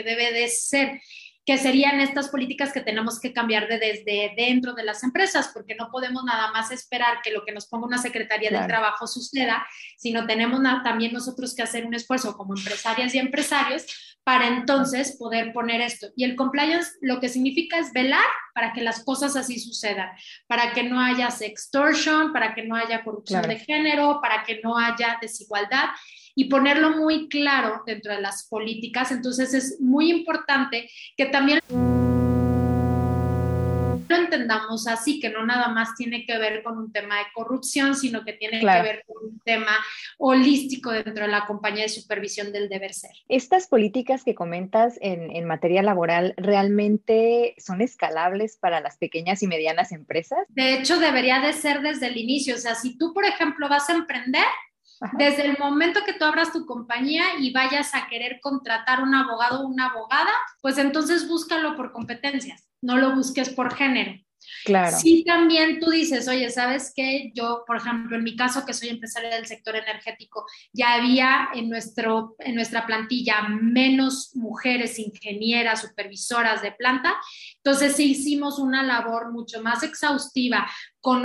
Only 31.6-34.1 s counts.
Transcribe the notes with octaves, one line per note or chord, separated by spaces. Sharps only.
F2 B2 B3